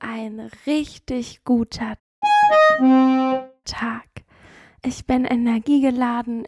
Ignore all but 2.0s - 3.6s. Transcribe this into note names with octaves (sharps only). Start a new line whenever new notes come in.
G#5
D#5
C4